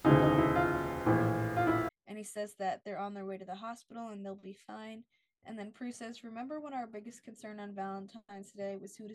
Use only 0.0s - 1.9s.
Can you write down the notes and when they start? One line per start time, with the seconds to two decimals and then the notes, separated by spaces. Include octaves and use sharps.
0.04 E1 D2 C#3 E3 D#4
0.22 D#4
0.38 E4
0.56 F4
1.06 A#1 A2 E3
1.57 F4
1.67 E4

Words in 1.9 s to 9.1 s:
And he says that they're on their way to the hospital and they'll be fine. And then Prue says, Remember when our biggest concern on Valentine's Day was who to